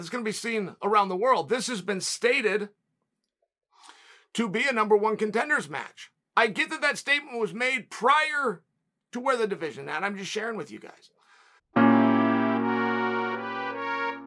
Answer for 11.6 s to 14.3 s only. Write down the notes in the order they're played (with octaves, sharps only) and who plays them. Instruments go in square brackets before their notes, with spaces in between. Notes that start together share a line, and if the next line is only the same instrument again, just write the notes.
[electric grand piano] A#2 A#3 C#4 [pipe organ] E4 G4
[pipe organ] F#4 A#4
G4 B4
A#4 C#5